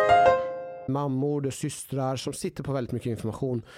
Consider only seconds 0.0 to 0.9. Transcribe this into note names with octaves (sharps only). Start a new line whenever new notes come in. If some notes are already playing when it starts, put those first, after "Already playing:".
Already playing: G#4 C5 D#5
F5
C5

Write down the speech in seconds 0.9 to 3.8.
mammor, det är systrar som sitter på väldigt mycket information.